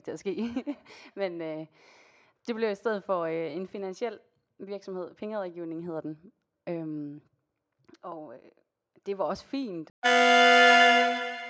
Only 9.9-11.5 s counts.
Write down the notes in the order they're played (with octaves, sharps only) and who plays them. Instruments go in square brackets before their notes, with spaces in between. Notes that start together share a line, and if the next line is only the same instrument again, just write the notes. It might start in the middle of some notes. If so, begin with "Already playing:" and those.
[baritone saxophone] B3 [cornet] F5